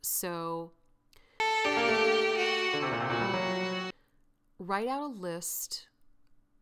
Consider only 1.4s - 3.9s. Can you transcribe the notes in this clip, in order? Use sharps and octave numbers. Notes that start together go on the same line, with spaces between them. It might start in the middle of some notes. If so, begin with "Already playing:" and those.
Already playing: A4
D4 G4
A#3
A3
F#4
D3
C3
A#2
C3
A#2 F#4
G3
F#3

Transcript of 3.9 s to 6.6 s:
write out a list